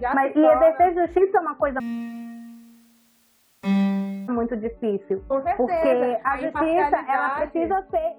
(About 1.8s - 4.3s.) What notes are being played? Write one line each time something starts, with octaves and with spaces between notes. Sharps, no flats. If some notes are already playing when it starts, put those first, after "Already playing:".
Already playing: A#3
G3